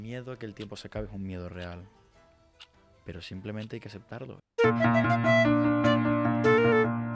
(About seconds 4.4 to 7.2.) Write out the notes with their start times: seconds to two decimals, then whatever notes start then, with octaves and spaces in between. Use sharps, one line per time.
4.58 A#4
4.64 A#2 A4
4.79 E5
4.84 A#2
4.94 E5
5.04 A#2
5.10 F5
5.24 A#2 E5
5.45 D4
5.64 D4
5.84 A#2 D5
6.05 D4
6.25 A#2
6.44 A#2 A4
6.58 A#4
6.64 A#2
6.72 A4
6.84 A#2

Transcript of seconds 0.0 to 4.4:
miedo a que el tiempo se acabe es un miedo real. Pero simplemente hay que aceptarlo.